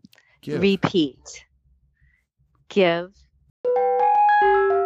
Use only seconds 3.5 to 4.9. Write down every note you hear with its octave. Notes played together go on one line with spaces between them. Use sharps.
B4
G5
G#5
G#5
G#6
G4
E6
F5